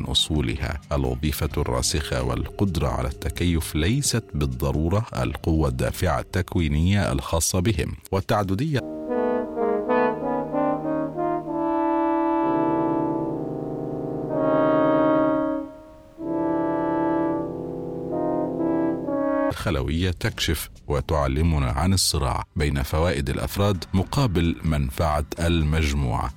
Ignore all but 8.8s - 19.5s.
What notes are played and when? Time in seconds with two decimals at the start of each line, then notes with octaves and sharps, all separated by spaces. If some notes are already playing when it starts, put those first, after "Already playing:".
Already playing: D#2 D#3
9.09 A3 B3
9.56 G#3 A#3
9.87 A3 B3
10.19 B3 C#4
10.51 C4 D4
10.82 C#4 D#4
11.14 D#4 F4
11.45 D4 E4
12.41 D2 C3 D#3
14.31 C#4 D#4
16.20 F2 C3 E3 D4 E4
18.10 D#4 F4
18.57 D4 E4
19.05 C#4 D#4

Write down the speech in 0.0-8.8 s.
أصولها. الوظيفة الراسخة والقدرة على التكيف ليست بالضرورة. القوة الدافعة التكوينية الخاصة بهم. والتعددية